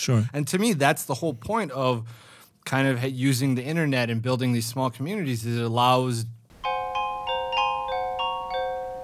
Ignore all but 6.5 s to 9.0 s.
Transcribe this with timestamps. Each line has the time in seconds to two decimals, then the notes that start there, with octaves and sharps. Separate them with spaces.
6.64 C5 F#5 G#5 C6
6.95 G#5 C6
7.26 C5 F#5 A#5
7.52 A#5
7.57 G#5 C6
7.88 C5 F#5
8.19 A#5 C#6
8.51 C5 F#5